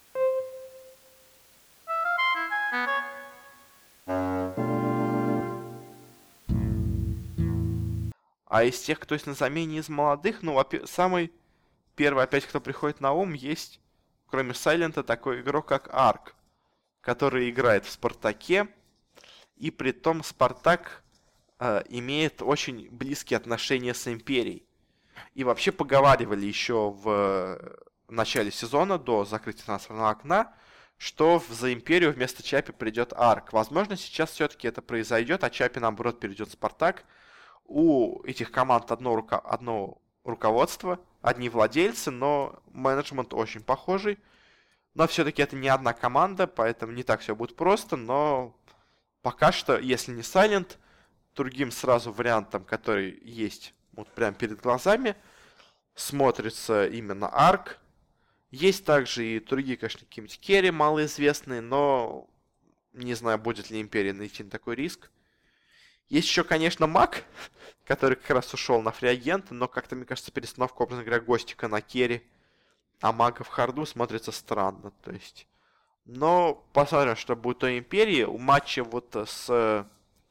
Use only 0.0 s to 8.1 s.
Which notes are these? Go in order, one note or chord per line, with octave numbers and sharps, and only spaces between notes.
C5
E5
F5
C6
E4
G#5
B3
C#5
F#2
B2 G3 A3 D4 F4
B1 F2 A2
E2 A2 E3